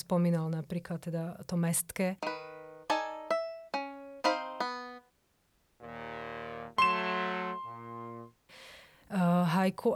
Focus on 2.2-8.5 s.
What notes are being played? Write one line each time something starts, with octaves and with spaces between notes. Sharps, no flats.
D#3 B4
D#4 A4 D5 G#5 A5
E5
C#4
C4 D#4 C5 F5 B5
B3
D#2 A#2
F#3 A3 C6 E7
A#2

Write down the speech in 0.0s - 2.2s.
spomínal napríklad teda to mestské